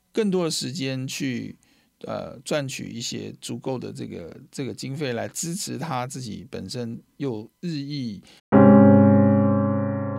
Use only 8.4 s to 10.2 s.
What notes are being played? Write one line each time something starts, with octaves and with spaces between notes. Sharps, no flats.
G#2 C3 C4 C#4